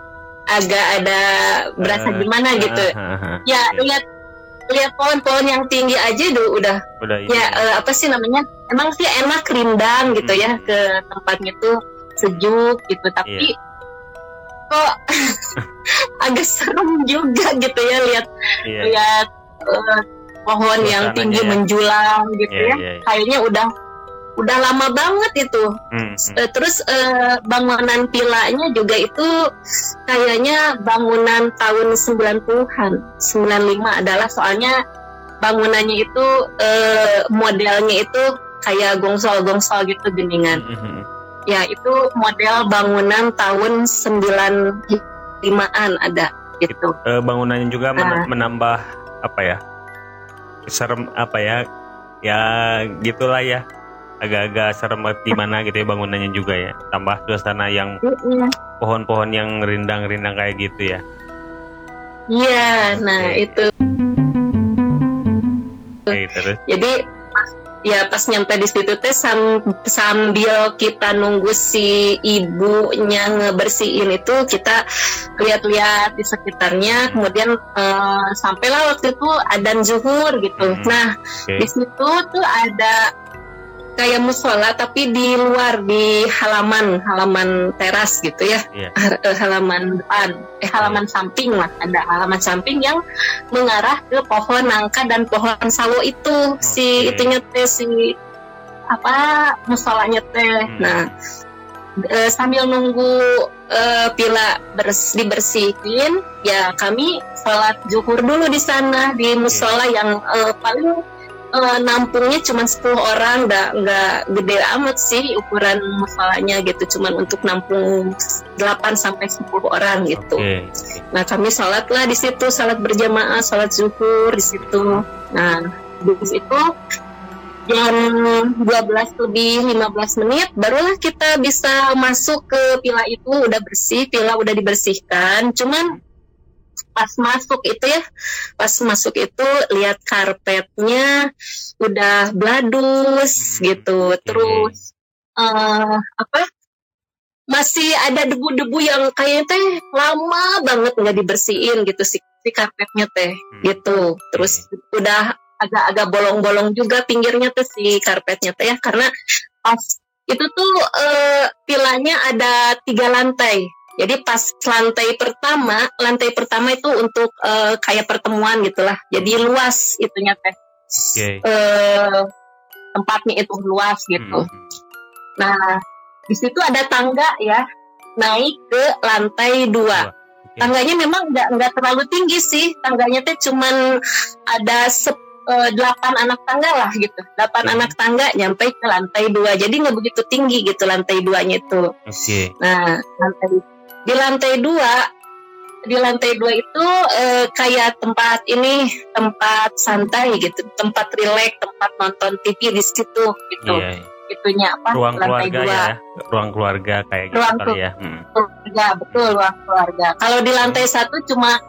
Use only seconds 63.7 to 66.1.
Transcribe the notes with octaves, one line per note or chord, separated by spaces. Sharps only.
G2 C4
B3
D3 C4
B3
G2 A3
B3
D3
C4
G2 A3
B3